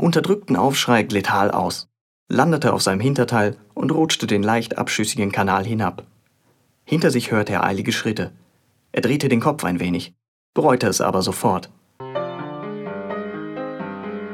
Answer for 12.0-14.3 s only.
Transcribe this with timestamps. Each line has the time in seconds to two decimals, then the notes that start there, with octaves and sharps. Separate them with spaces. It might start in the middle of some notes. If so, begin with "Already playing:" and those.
Already playing: C3
12.15 F3 D5
12.39 D3
12.63 G#3
12.86 G2
13.09 G#3 D#5
13.34 D#3
13.56 C4
13.80 G2
14.03 G#3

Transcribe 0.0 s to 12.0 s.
unterdrückten Aufschrei glitt Hal aus, landete auf seinem Hinterteil und rutschte den leicht abschüssigen Kanal hinab. Hinter sich hörte er eilige Schritte. Er drehte den Kopf ein wenig, bereute es aber sofort.